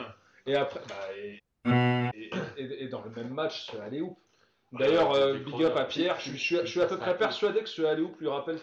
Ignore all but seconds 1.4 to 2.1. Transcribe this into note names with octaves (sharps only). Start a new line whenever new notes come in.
B2